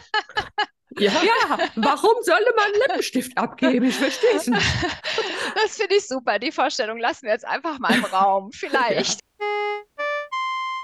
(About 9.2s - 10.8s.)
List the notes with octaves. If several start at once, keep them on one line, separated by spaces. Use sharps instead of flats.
G#4
D5
C6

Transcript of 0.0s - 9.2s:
ja, ja, warum solle man einen Lippenstift abgeben? Ich verstehe es nicht. Das finde ich super. Die Vorstellung lassen wir jetzt einfach mal im Raum. Vielleicht.